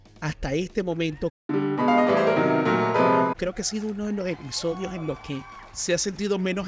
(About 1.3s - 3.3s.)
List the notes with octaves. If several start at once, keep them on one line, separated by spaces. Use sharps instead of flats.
D3 G3
B2 G#3 B5
F5
D#5
A2 E3 G3 D5
C5
A#4
C3 D#3 F#3
A#2 F#3 A3 A#4
C3 F3 G#3 B4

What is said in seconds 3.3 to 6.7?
Creo que ha sido uno de los episodios en los que se ha sentido menos